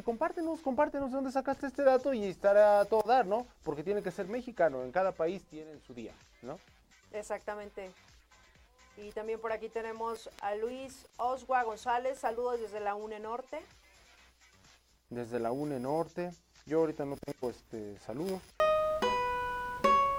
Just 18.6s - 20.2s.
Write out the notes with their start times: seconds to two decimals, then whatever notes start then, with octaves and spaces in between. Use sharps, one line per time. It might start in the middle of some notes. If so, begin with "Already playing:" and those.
Already playing: D#5
19.02 B4
19.84 C#5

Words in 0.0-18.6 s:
Compártenos, compártenos de dónde sacaste este dato y estará a todo dar, ¿no? Porque tiene que ser mexicano, en cada país tienen su día, ¿no? Exactamente. Y también por aquí tenemos a Luis Osgua González, saludos desde la UNE Norte. desde la UNE Norte. Yo ahorita no tengo este saludo.